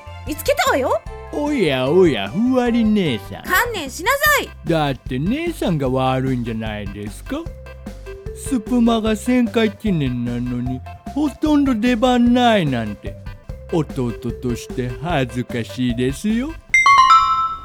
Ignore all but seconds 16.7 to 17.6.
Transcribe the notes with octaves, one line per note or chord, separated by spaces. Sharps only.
C7
C#6
C6
E6